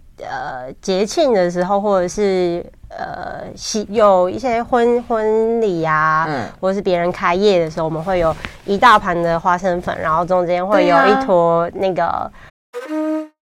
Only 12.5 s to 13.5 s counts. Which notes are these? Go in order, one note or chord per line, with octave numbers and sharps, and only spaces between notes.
B4
C5
D#4